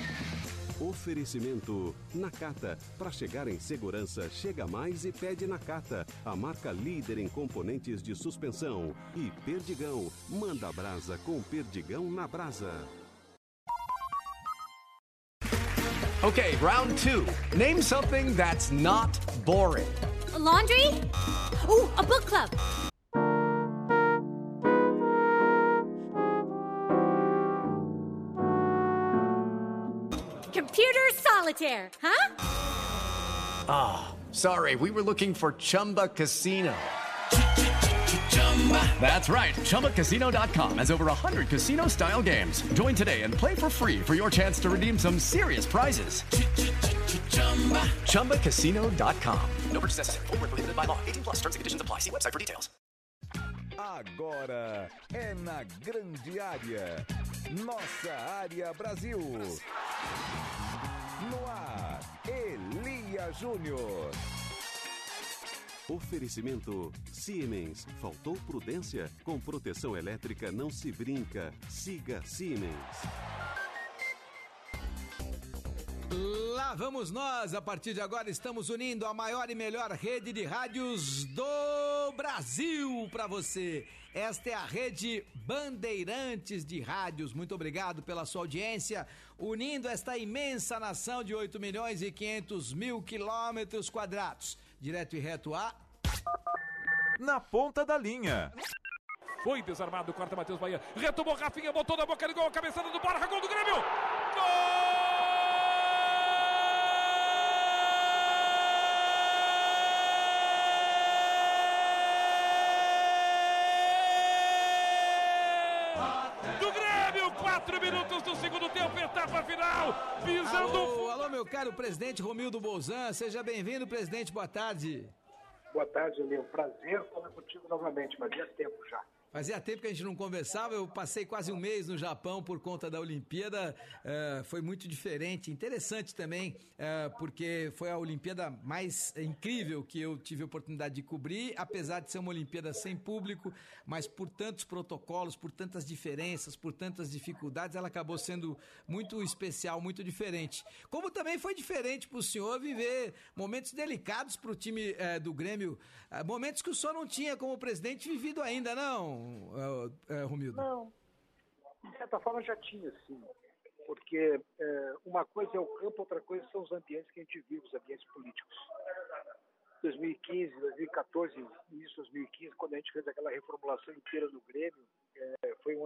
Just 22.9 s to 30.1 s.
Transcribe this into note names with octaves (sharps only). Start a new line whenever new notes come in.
D3 F3 A3 D4 A#4
D3 F3 A3 D4 A#4
F3 G#3 B3 D#4 B4
A#4
F3 G#3 B3 D#4
E3 G3 C4 D#4 F#4 G#4
G4
E3 G3 C4 D#4 F#4
G2 D#3 F#3 A3
G2 D#3 F#3 A3 F#4
A#2 F#3 A3
A#2 F#3 A3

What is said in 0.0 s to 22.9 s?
Oferecimento Nakata. Para chegar em segurança, chega mais e pede Nakata. A marca líder em componentes de suspensão. E Perdigão. Manda brasa com Perdigão na brasa. Okay, round two. Name something that's not boring. A laundry? Ooh, a book club.